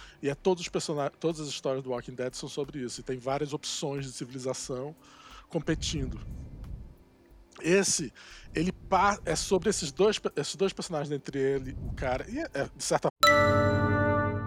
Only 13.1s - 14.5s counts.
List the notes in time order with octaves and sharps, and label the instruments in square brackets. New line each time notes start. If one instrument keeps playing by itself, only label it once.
[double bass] F#1 G#2 [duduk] D4 [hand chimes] D5 [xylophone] E6 B6